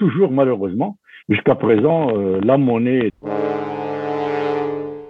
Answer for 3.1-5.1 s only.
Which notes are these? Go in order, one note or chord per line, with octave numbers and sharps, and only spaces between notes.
G#2 D3